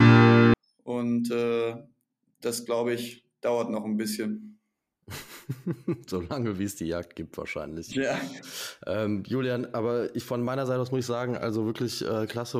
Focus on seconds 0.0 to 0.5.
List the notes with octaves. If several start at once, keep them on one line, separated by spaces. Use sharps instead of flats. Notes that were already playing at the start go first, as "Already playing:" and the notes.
Already playing: A#2 G3 D4